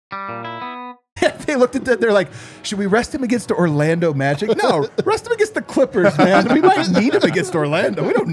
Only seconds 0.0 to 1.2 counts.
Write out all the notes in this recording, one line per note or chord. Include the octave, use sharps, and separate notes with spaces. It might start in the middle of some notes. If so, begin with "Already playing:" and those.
G3
A#2
E4
B3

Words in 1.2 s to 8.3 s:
they looked at that. They're like, should we rest him against the Orlando Magic? No, rest him against the Clippers, man. We might need him against Orlando. We don't